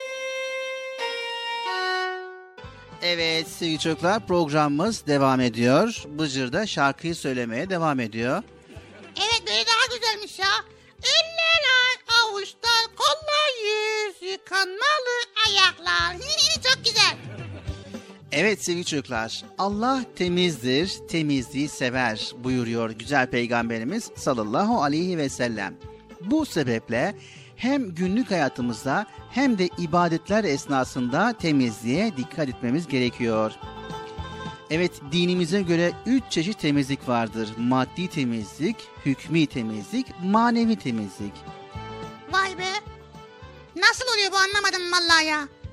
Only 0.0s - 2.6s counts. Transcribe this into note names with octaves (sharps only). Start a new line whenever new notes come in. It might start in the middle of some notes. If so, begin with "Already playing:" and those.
Already playing: C5
A#4
F#4